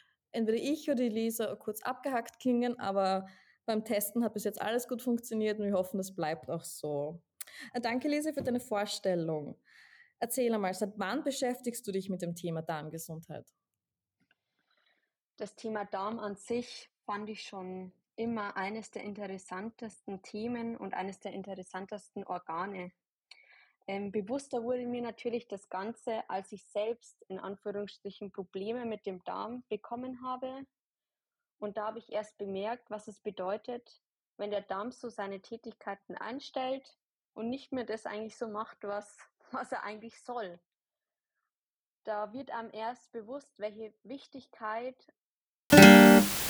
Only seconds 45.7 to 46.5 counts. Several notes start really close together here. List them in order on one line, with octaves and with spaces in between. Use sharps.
D4 G3 A#3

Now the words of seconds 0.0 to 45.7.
entweder ich oder die Leser kurz abgehackt klingen, aber beim Testen hat bis jetzt alles gut funktioniert und wir hoffen, das bleibt auch so. Äh, danke, Lisa, für deine Vorstellung. Erzähl einmal, seit wann beschäftigst du dich mit dem Thema Darmgesundheit? Das Thema Darm an sich fand ich schon immer eines der interessantesten Themen und eines der interessantesten Organe. Ähm, bewusster wurde mir natürlich das Ganze, als ich selbst in Anführungsstrichen Probleme mit dem Darm bekommen habe. Und da habe ich erst bemerkt, was es bedeutet, wenn der Darm so seine Tätigkeiten einstellt und nicht mehr das eigentlich so macht, was, was er eigentlich soll. Da wird einem erst bewusst, welche Wichtigkeit